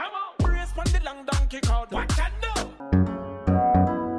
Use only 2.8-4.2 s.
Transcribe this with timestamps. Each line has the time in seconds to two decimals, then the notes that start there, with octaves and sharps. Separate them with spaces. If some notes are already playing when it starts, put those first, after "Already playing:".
Already playing: C#3
2.93 F#2
3.06 A3
3.47 F#2 B2
3.75 F#2
3.87 E4